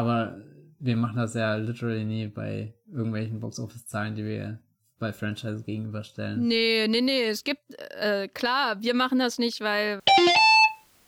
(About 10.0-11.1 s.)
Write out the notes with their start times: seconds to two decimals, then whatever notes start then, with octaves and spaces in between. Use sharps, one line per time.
10.08 G5
10.18 F4
10.27 F5
10.36 A5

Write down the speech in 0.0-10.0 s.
aber wir machen das ja literally nie bei irgendwelchen Box Office Zahlen, die wir bei Franchises gegenüberstellen. Nee, nee, nee. Es gibt, äh, klar, wir machen das nicht, weil,